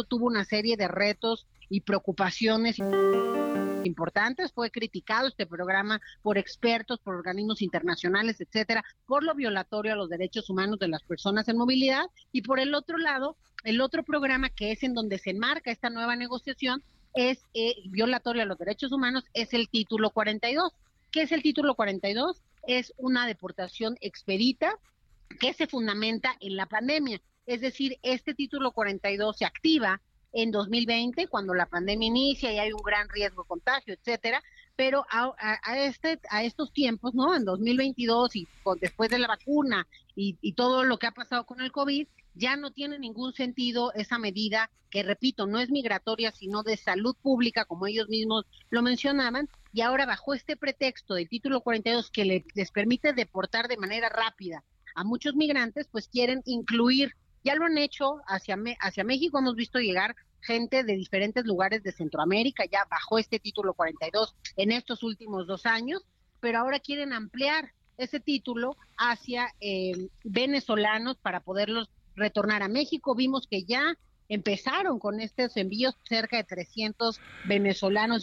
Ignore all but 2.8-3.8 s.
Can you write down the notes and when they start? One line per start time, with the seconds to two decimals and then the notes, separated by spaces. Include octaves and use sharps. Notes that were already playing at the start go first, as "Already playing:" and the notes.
Already playing: G3
2.93 G4
3.13 A#3
3.34 D4
3.55 G3